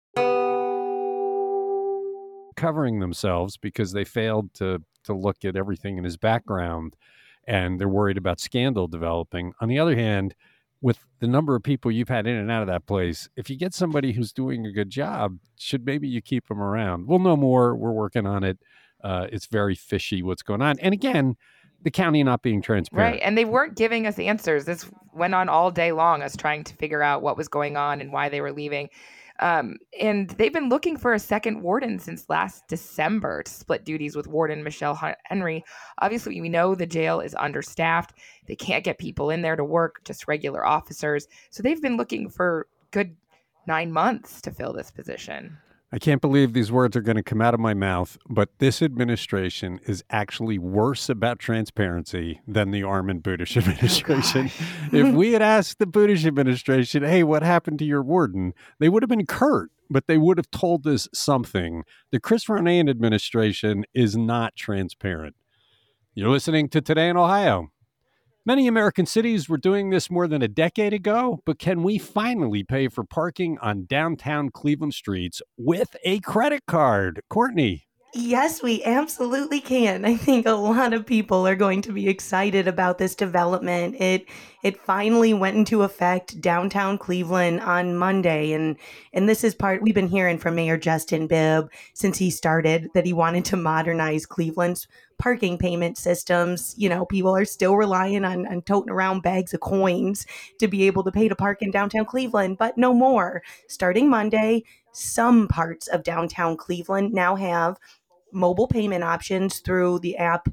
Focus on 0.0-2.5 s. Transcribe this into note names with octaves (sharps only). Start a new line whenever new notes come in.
B3 G4